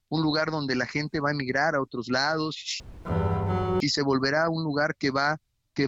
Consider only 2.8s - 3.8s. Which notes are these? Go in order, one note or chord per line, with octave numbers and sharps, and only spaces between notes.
E2 G2
F#3